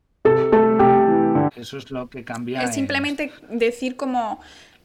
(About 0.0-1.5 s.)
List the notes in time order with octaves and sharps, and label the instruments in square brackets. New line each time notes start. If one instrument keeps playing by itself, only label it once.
[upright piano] C3 [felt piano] A4
[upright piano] A3 [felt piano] A4
[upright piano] C3 [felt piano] G4
[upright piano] E3
D3